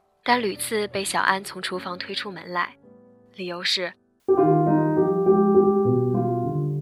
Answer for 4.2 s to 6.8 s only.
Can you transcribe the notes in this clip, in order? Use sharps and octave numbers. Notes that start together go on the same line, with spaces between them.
G4
D#3 F4
G3 D#4
F3 G4
G#3 G4
G3 G4
B2
G3 F4
D3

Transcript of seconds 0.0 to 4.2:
但屡次被小安从厨房推出门来，理由是